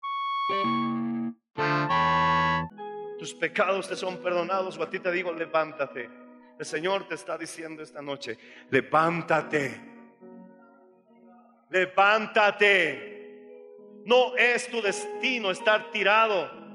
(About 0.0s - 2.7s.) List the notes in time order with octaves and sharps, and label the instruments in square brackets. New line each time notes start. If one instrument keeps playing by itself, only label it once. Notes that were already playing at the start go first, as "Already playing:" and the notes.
[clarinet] C#6
[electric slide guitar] G4 C#5 D5
A#3 E4
[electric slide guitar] D3 A4 [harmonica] F3 A3 [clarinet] A5
[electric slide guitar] E2 G5 [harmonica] C#5 B5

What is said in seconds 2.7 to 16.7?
tus pecados te son perdonados, o a ti te digo, levántate. El Señor te está diciendo esta noche, levántate, levántate. No es tu destino estar tirado,